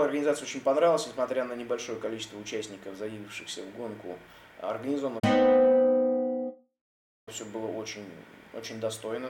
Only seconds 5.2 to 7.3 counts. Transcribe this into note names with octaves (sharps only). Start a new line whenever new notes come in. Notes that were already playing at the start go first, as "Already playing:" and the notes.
B3 C4 D#4